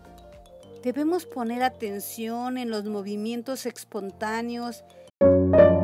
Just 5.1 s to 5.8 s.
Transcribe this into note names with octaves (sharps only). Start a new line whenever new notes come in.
F#2 C#5
D#5
F3 D5